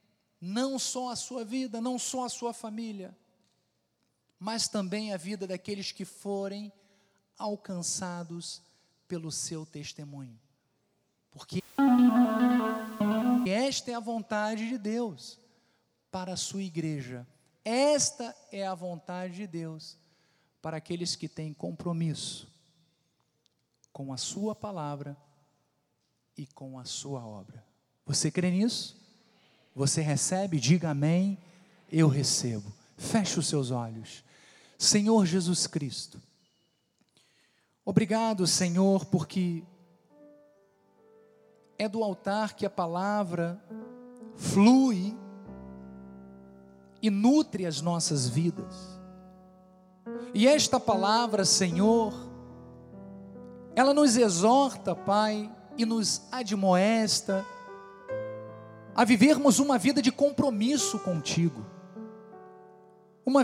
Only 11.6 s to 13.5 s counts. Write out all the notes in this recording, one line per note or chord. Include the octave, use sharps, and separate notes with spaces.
C#4
B3
B3
A3
B3
A3
B3
B3
A3
G#3
A3
B3